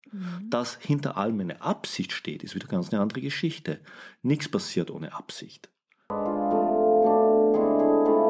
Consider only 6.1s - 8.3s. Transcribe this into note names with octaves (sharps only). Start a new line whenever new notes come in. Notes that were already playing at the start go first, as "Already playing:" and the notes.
Already playing: G#2 G#3 D4 B4
F4
C3 F3 A3 F4
B2 A3 D4
D3 G#3 C4 E4 G#4
E4 G#4
D3 A3 C4 E4 F4